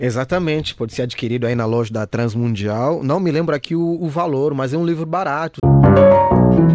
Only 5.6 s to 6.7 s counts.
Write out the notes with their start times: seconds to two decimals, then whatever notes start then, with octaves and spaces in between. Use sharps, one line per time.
5.63 C#2
5.83 G2
5.96 C#5
6.11 A#5
6.31 B1
6.57 E3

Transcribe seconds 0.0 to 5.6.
Exatamente. Pode ser adquirido aí na loja da Transmundial. Não me lembro aqui o, o valor, mas é um livro barato.